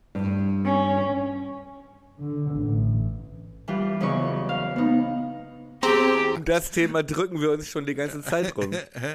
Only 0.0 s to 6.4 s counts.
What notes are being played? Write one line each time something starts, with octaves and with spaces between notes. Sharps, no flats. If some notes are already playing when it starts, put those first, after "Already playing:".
G2
C#4
D3
A1
E3 G3 F4 G4
E2 C#3 F#3 E4 D#5 C#6
F5
B3 D#4
E2 C4 G4 G#4 G5 A#5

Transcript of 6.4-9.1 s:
Um das Thema drücken wir uns schon die ganze Zeit rum.